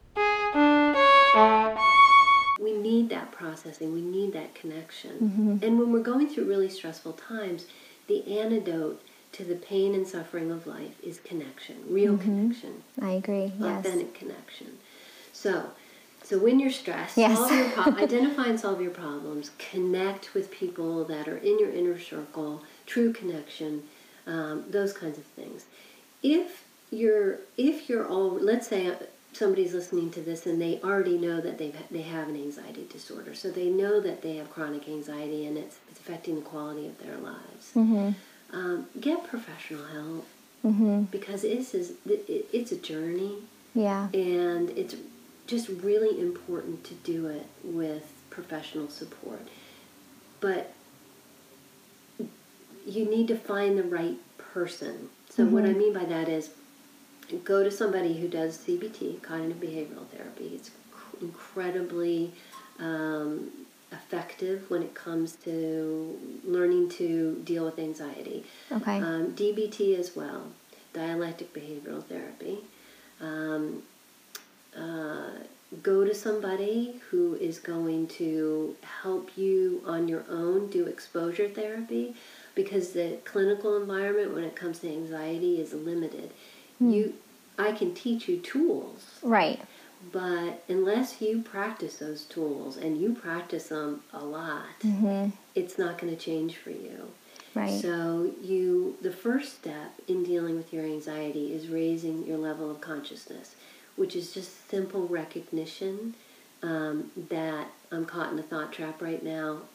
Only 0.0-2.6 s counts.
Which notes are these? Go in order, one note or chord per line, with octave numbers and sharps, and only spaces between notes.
G#4
D4
C#5
A3
C#6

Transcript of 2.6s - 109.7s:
We need that processing. We need that connection. Mm-hmm. And when we're going through really stressful times, the antidote to the pain and suffering of life is connection, real connection, I agree. Mm-hmm. Yes. authentic connection. So, so when you're stressed, Yes. your pro- identify and solve your problems. Connect with people that are in your inner circle. True connection. Um, those kinds of things. If you're if you're all let's say somebody's listening to this and they already know that they they have an anxiety disorder, so they know that they have chronic anxiety and it's it's affecting the quality of their lives. Mm-hmm. Um, get professional help Mm-hmm. because this is it's a journey Yeah. and it's just really important to do it with professional support. But you need to find the right person. So what I mean by that is go to somebody who does CBT, cognitive behavioral therapy. It's incredibly um, effective when it comes to learning to deal with anxiety. Okay. Um, DBT as well, dialectic behavioral therapy. Um, uh, go to somebody who is going to help you on your own do exposure therapy because the clinical environment when it comes to anxiety is limited. You, I can teach you tools, right. But unless you practice those tools and you practice them a lot, Mm-hmm. it's not going to change for you. Right. So you the first step in dealing with your anxiety is raising your level of consciousness, which is just simple recognition um, that I'm caught in a thought trap right now.